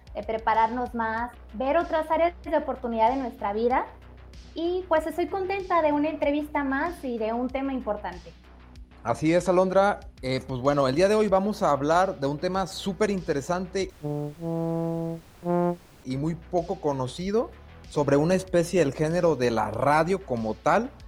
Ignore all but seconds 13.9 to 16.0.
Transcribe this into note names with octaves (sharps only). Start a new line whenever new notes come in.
D3
E3
F3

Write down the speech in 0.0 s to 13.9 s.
de prepararnos más, ver otras áreas de oportunidad de nuestra vida. Y pues estoy contenta de una entrevista más y de un tema importante. Así es, Alondra. Eh, pues bueno, el día de hoy vamos a hablar de un tema súper interesante